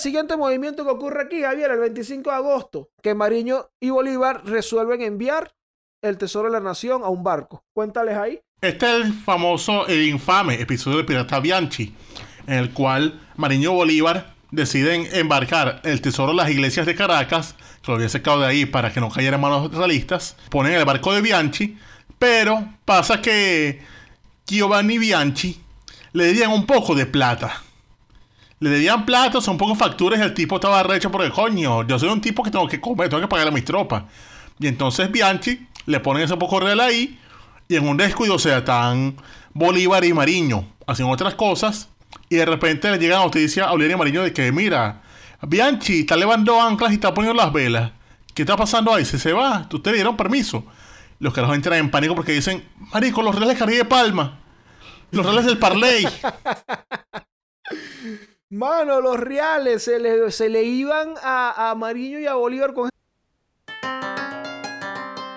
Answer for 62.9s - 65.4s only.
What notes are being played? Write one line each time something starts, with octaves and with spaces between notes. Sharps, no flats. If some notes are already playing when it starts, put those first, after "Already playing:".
A4
C4
G3
C#4
B2
F5
G#5
G3
C4
C5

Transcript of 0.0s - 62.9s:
siguiente movimiento que ocurre aquí, Javier? El 25 de agosto, que Mariño y Bolívar resuelven enviar el Tesoro de la Nación a un barco. Cuéntales ahí. Este es el famoso e infame episodio de Pirata Bianchi, en el cual Mariño Bolívar deciden embarcar el tesoro de las iglesias de Caracas, que lo habían sacado de ahí para que no cayera en manos realistas, ponen el barco de Bianchi, pero pasa que Giovanni Bianchi le debían un poco de plata. Le debían plata, son pocos facturas y el tipo estaba recho porque coño, yo soy un tipo que tengo que comer, tengo que pagar a mis tropas. Y entonces Bianchi le ponen ese poco real ahí y en un descuido, sea, están Bolívar y Mariño hacen otras cosas y de repente le llega la noticia a y Mariño de que, mira, Bianchi está levando anclas y está poniendo las velas. ¿Qué está pasando ahí? Se se va. Ustedes dieron permiso. Los carajos entran en pánico porque dicen, marico, los reales Caribe Palma. Los reales del Parley. Mano, los reales se le, se le iban a, a Mariño y a Bolívar con